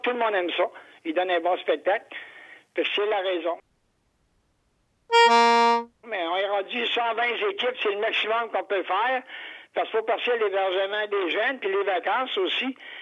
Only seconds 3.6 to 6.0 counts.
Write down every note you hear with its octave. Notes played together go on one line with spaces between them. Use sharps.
A#4
A#3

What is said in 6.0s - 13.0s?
Mais on est rendu 120 équipes. C'est le maximum qu'on peut faire. Parce qu'il faut passer l'hébergement des jeunes, puis les vacances aussi.